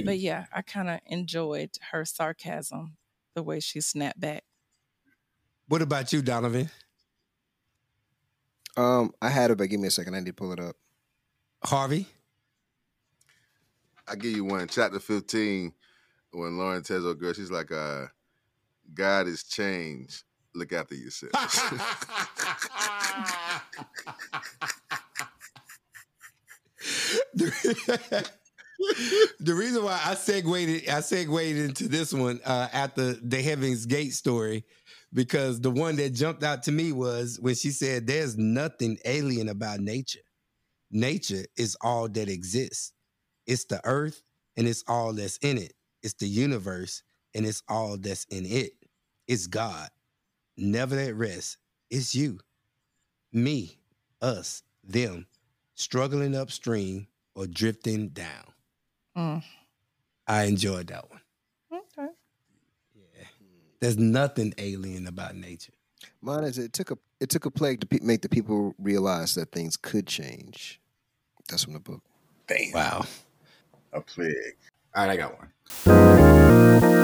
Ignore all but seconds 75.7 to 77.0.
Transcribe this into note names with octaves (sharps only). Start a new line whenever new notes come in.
F#2 F3 G#3 B3 D#4
D#2 D#3 G#3 C#4 F4
A#2 F3 A#3 D#4
F3 A#3 D#4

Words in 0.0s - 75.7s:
But yeah, I kind of enjoyed her sarcasm, the way she snapped back. What about you, Donovan? Um, I had it, but give me a second. I need to pull it up. Harvey? I give you one. Chapter 15, when Lauren tells her girl, she's like, uh, God is change. Look after yourself. the, the reason why I segued I segued into this one uh, after the Heaven's Gate story because the one that jumped out to me was when she said, "There's nothing alien about nature. Nature is all that exists. It's the earth, and it's all that's in it. It's the universe, and it's all that's in it. It's God. Never at rest. It's you, me, us, them." struggling upstream or drifting down. Mm. I enjoyed that one. Okay. Yeah. There's nothing alien about nature. Mine is it took a it took a plague to pe- make the people realize that things could change. That's from the book. bam. Wow. A plague. All right, I got one.